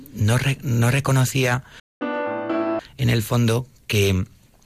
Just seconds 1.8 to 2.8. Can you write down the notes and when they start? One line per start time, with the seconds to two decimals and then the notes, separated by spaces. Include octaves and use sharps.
2.01 B3 D4
2.26 A2
2.50 A2 E4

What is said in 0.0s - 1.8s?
no, no reconocía